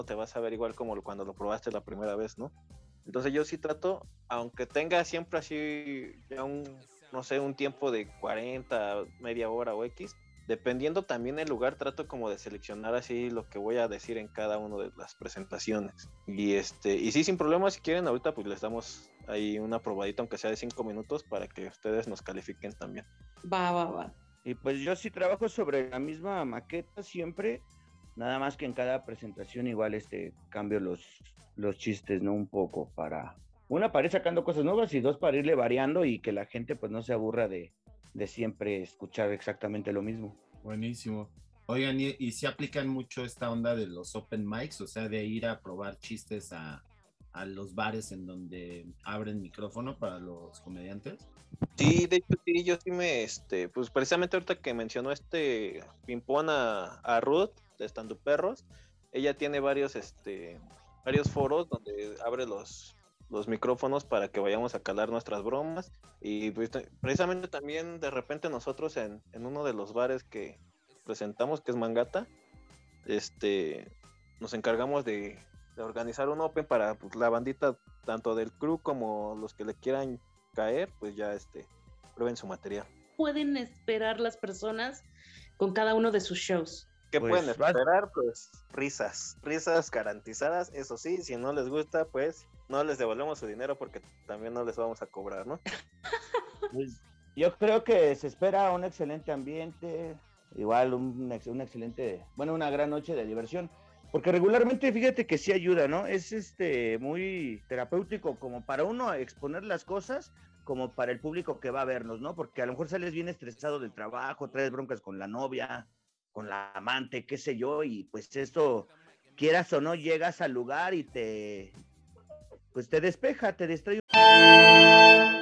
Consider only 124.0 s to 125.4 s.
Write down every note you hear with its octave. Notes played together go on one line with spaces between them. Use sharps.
E3 A3 A5 G6